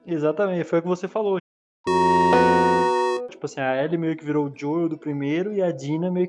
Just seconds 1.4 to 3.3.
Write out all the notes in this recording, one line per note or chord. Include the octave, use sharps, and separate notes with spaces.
F2 F#4 A#5
B3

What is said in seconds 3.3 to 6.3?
Tipo assim, a Ellie meio que virou o Joel do primeiro e a Dina meio